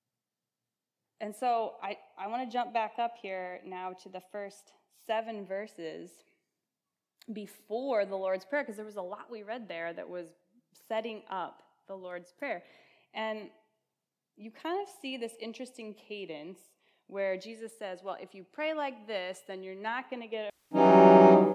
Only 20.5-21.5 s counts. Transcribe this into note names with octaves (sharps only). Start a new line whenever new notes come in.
E3 F#3 G3 C#4 D#4